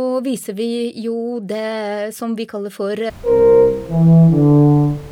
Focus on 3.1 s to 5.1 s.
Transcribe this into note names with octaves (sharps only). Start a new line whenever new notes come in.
C2 A#4 C5
E3
D3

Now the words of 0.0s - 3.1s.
viser vi jo det som vi kaller for